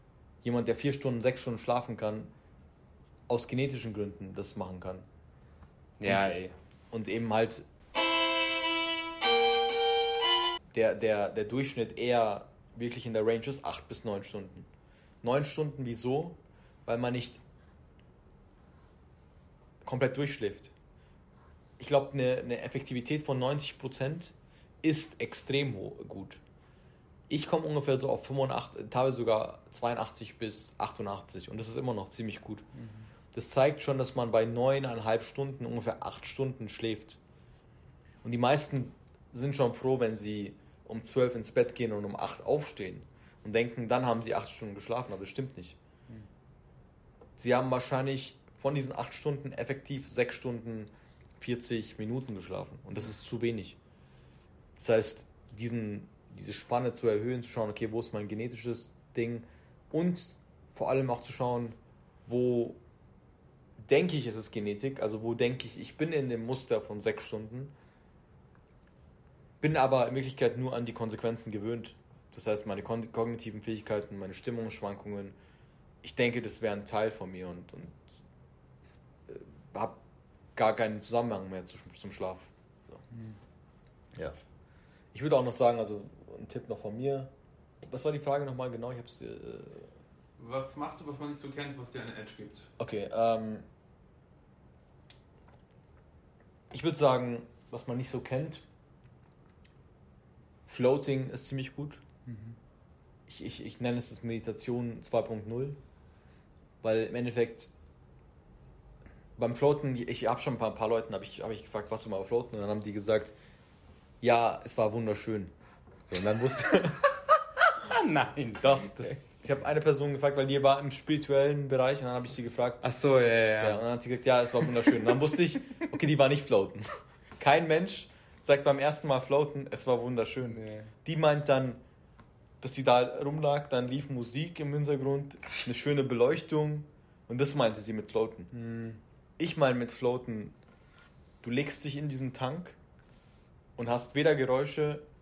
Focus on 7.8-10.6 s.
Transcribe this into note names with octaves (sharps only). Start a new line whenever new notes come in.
E4 C5
E4
A#3 G5
A#4 G5
F4 B5